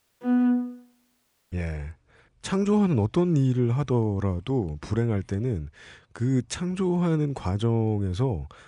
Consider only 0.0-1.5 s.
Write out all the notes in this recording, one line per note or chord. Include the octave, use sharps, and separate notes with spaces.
B3